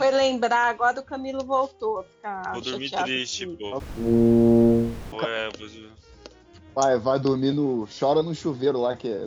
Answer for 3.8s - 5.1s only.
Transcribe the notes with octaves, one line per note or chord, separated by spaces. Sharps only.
A#2